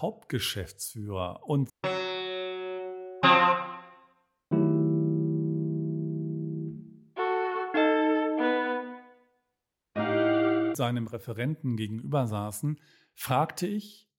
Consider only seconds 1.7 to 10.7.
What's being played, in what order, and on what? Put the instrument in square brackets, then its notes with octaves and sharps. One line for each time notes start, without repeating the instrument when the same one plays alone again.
[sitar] F#3
F3 C4
[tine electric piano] D#3 F#3 A3 E4 G4
[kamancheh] F#4 A4
[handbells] D#4 D#5 [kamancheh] A4
[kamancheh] B3 B4
[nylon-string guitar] A2 D#4 [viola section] G4 F5 F#5 [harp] D#5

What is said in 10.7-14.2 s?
seinem Referenten gegenüber saßen, fragte ich,